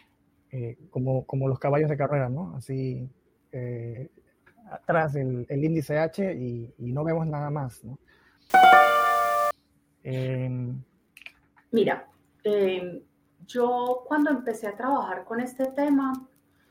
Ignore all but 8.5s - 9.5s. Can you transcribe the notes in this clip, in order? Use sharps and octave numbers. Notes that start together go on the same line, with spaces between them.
F#5
F5
D5